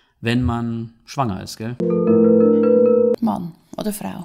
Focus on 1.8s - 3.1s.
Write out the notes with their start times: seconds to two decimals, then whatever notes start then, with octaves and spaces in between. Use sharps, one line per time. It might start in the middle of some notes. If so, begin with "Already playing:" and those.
Already playing: F3 A3 A#4 B4
1.90 A4
2.07 A2 A#4
2.24 B4
2.40 D4 A#4
2.63 B4
2.75 A#3
2.86 A#4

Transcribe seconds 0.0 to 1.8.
wenn man schwanger ist, gell?